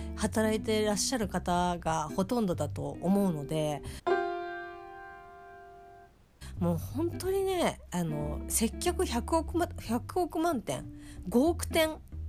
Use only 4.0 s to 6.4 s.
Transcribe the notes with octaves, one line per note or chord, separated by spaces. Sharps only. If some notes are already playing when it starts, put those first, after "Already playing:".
F4 G4